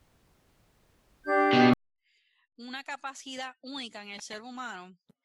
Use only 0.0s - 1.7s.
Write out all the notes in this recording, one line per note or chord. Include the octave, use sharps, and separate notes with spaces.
D4 G4 G6
B2